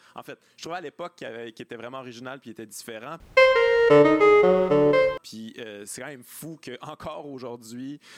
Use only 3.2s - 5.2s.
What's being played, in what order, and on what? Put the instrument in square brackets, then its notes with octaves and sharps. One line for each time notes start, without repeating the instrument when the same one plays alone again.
[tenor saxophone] C5
A#4
D3
D#4
G#4
F#3
D3
C5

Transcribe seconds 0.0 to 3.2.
En fait, je trouvais à l'époque qu'il était vraiment original, puis était différent.